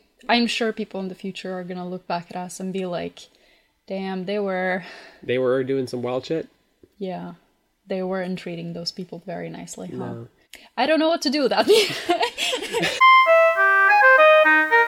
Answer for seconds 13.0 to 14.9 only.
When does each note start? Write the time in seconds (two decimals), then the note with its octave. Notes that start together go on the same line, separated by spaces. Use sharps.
13.01 C6
13.26 E5
13.57 G4
13.89 G#5
14.02 C5
14.18 D#5
14.45 D#4
14.71 A#4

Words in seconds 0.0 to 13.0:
I'm sure people in the future are gonna look back at us and be like, "Damn, they were, They were doing some wild shit. yeah, they weren't treating those people very nicely, huh?" No. I don't know what to do with that.